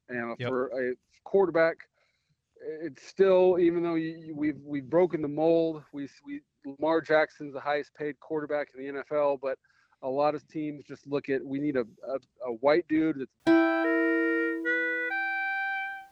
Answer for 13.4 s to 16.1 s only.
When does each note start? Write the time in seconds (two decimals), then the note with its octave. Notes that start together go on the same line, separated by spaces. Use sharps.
13.47 E4 G5
13.84 A#4
14.65 B4
15.10 G5